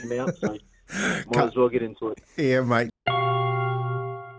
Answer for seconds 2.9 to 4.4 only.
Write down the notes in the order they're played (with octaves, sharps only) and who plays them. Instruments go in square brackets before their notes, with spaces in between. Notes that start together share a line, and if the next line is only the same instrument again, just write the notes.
[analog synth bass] B2 [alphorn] G4 [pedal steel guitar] F5 C#6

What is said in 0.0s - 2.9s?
him out. So might as well get into it. Yeah, mate.